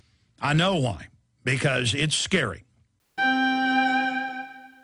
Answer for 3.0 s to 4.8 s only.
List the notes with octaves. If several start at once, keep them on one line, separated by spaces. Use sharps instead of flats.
C4 G5